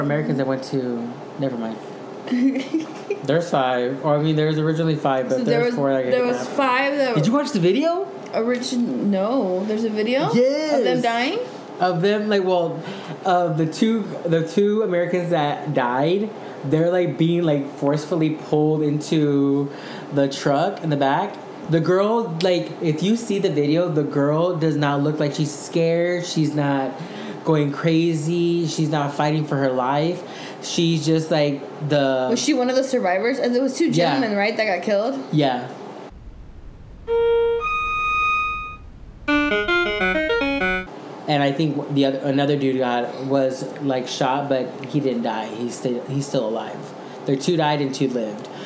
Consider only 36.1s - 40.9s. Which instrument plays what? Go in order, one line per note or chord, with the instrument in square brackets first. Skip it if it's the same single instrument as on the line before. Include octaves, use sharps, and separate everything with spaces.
[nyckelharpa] A#4
D#6
[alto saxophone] D4
G#3
F4
G#3
F#3
D#4
A#4
C#4
F#3